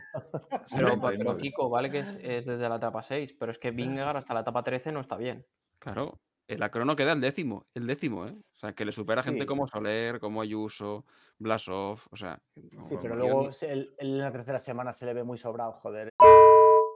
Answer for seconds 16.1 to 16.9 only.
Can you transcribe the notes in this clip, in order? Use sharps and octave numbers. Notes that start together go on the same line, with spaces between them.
A4 D#5 B5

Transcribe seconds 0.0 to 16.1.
Pero, 79. pero, Kiko, vale que es, es desde la etapa 6, pero es que Vingegaard hasta la etapa 13 no está bien. Claro. En la crono queda el décimo, el décimo, ¿eh? O sea, que le supera Sí. gente como Soler, como Ayuso, Blasov, o sea... no- Sí, pero luego el- en la tercera semana se le ve muy sobrado, joder,